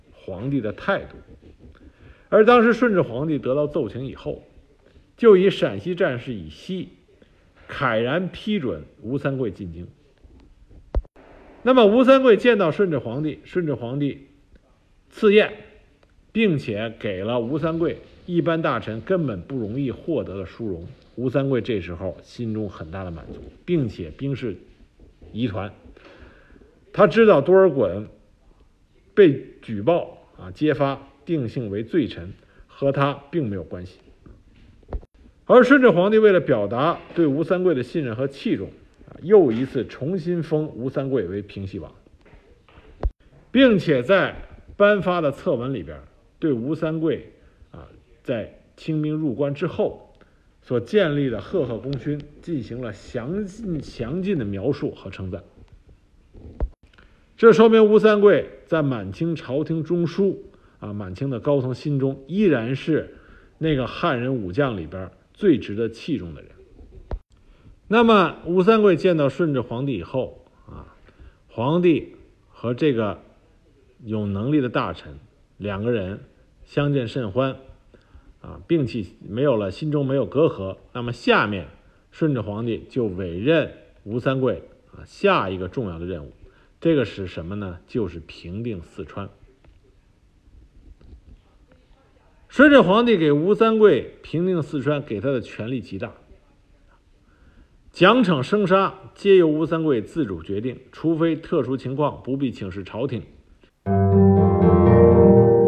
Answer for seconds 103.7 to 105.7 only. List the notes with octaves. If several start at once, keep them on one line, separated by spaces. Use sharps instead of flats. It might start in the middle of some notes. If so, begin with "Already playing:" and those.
G2
G3
F2
F2
A#2 A#4
G3
A#2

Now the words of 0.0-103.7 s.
皇帝的态度。而当时顺治皇帝得到奏请以后，就以陕西战事以西，慨然批准吴三桂进京。那么吴三桂见到顺治皇帝，顺治皇帝。赐宴，并且给了吴三桂一般大臣根本不容易获得的殊荣。吴三桂这时候心中很大的满足，并且兵势疑团。他知道多尔衮被举报啊揭发，定性为罪臣，和他并没有关系。而顺治皇帝为了表达对吴三桂的信任和器重，啊，又一次重新封吴三桂为平西王，并且在颁发的策文里边，对吴三桂啊在清兵入关之后所建立的赫赫功勋进行了详尽详尽的描述和称赞。这说明吴三桂在满清朝廷中枢啊，满清的高层心中依然是那个汉人武将里边。最值得器重的人。那么，吴三桂见到顺治皇帝以后啊，皇帝和这个有能力的大臣两个人相见甚欢啊，并且没有了心中没有隔阂。那么，下面顺治皇帝就委任吴三桂啊下一个重要的任务，这个是什么呢？就是平定四川。顺治皇帝给吴三桂平定四川，给他的权力极大，奖惩生杀皆由吴三桂自主决定，除非特殊情况，不必请示朝廷。